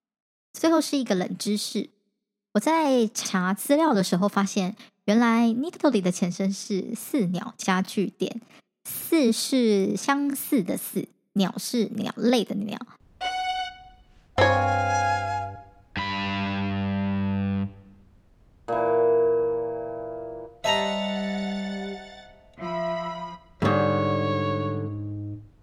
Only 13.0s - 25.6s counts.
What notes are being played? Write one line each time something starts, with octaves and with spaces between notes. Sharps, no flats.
F#5
G2 C4 C#5 F5 G#5
G2 B5
A#2 E3
G3 C5 D#5 E5 F#5 A5 A#5 A6
F3 E5 B5
F2 G#2 D3 G3 D4 C#5 D5